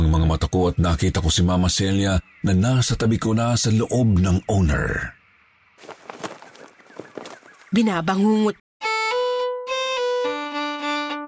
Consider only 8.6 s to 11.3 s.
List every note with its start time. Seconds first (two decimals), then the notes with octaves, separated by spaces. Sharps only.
8.82 A4
9.11 B4
9.68 C5
9.96 B4
10.24 D4
10.53 D4
10.81 D4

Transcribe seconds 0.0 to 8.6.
ang mga mata ko at nakita ko si Mama Celia na nasa tabi ko na sa loob ng owner. Binabangungot